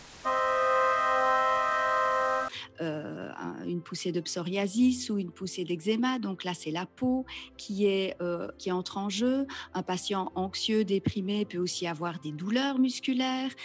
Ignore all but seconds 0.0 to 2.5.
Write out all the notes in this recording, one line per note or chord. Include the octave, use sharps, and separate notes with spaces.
C4 C5 D#5 E5